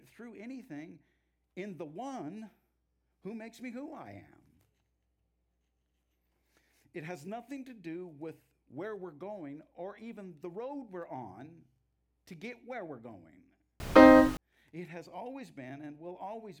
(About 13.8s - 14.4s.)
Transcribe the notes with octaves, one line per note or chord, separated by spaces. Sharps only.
C4 D#4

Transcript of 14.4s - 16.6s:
It has always been and will always